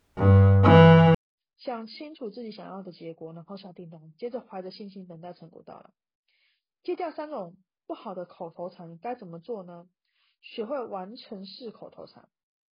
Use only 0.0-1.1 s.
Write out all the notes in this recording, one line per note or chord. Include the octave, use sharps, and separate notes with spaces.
G2
E3